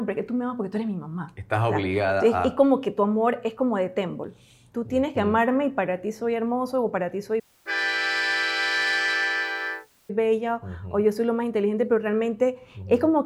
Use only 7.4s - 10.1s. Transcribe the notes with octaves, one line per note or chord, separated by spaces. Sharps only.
E4 G4 A4 B4 D5 G5